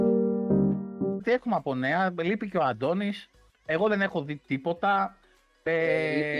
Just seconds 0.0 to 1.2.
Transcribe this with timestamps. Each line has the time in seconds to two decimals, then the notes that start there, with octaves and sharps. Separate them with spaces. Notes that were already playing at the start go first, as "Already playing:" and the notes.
Already playing: G3 A#3
0.50 D#2 D3 G3 C4 D#4
1.01 G3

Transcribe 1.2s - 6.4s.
τι έχουμε από νέα. Λείπει και ο Αντώνης. Εγώ δεν έχω δει τίποτα. Ε, Ε,